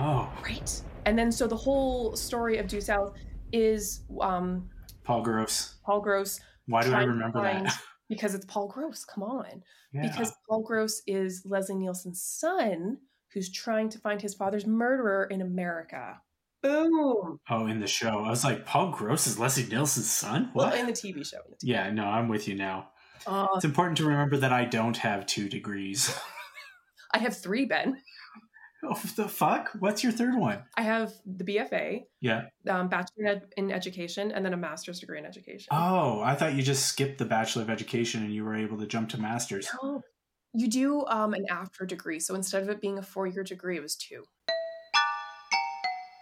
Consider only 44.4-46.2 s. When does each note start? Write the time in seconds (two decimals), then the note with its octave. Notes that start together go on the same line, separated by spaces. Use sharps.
44.48 E5
44.94 G#5 A#5 D6 F#6 A6
45.52 G5 A#5 C#7
45.84 F#5